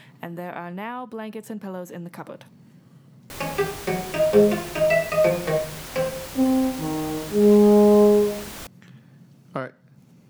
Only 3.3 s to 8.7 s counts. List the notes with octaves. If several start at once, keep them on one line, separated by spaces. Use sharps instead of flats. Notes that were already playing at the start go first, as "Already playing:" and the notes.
C#4
G4
F#3
D#4
G#2
F4
D#4
E5
D#5
F3
D#3
C4
C4
D#3
G#3